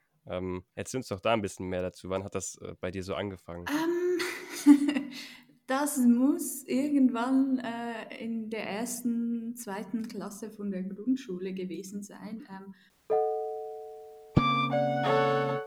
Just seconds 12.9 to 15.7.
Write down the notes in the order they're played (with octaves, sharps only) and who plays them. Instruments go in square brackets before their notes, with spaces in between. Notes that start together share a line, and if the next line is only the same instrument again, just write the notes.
[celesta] A4 D#5 F#5
[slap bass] C#3 A#3 C4 [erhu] D6
[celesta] D5 [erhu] F#5
[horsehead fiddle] A4 C#5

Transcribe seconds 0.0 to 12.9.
Ähm, erzähl uns doch da ein bisschen mehr dazu. Wann hat das äh, bei dir so angefangen? Ähm, das muss irgendwann äh, in der ersten, zweiten Klasse von der Grundschule gewesen sein. Ähm,